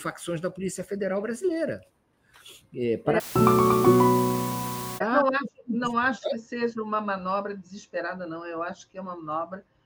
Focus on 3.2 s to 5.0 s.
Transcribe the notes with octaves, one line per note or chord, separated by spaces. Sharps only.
B2 F#3 A3 E6
D6
C#6
D6
B2 F#3 B3 C#6
B5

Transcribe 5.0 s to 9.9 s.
é, não, acho, não acho que seja uma manobra desesperada, não. Eu acho que é uma manobra